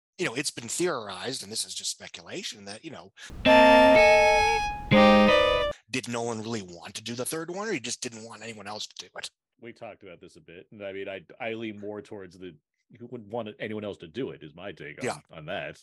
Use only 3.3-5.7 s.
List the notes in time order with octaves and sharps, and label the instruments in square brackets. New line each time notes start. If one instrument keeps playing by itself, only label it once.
[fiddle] A#3 A5 [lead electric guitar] C4 [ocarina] D#5
[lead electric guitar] A4 [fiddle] G#5
[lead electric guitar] G#3 [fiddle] D#4 G4 [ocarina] C5
[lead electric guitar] B4 D#5 [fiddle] D5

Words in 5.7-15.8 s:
did no one really want to do the third one, or he just didn't want anyone else to do it? we talked about this a bit, and I mean, I I lean more towards the who wouldn't want anyone else to do it. Is my take on, Yeah. on that.